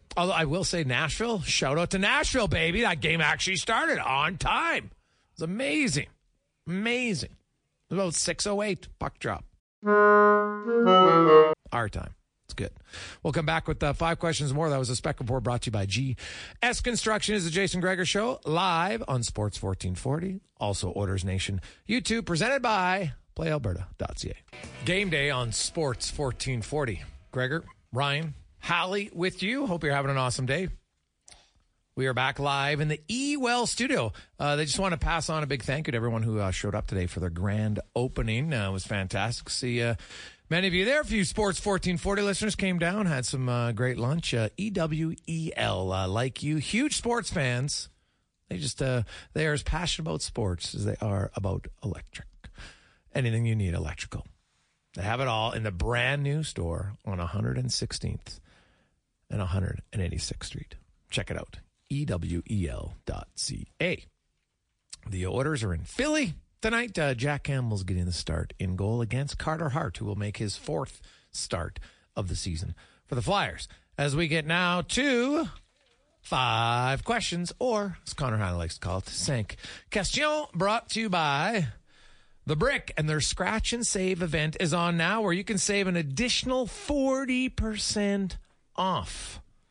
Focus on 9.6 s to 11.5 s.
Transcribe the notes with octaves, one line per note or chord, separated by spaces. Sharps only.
G#3
A#3
F#3
E3
D#3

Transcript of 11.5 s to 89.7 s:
our time. It's good. We'll come back with uh, five questions more. That was a spec report brought to you by GS Construction is the Jason Gregor Show live on Sports 1440. Also Oilers Nation YouTube presented by PlayAlberta.ca. Game day on Sports 1440. Gregor, Ryan, Halley with you. Hope you're having an awesome day. We are back live in the E Well studio. Uh, they just want to pass on a big thank you to everyone who uh, showed up today for their grand opening. Uh, it was fantastic. See uh, many of you there. A few Sports 1440 listeners came down, had some uh, great lunch. Uh, EWEL, uh, like you, huge sports fans. They just they are as passionate about sports as they are about electric. Anything you need electrical. They have it all in the brand new store on 116th and 186th Street. Check it out ewel.ca. The Oilers are in Philly tonight. Uh, Jack Campbell's getting the start in goal against Carter Hart, who will make his fourth start of the season for the Flyers. As we get now to five questions, or as Connor Hanna likes to call it, cinq question, brought to you by the Brick, and their scratch and save event is on now, where you can save an additional forty percent off.